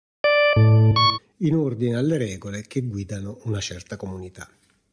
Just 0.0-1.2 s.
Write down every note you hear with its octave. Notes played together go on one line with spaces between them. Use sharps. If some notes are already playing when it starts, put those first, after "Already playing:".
D5
A2
C#6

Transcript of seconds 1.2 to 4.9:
in ordine alle regole che guidano una certa comunità.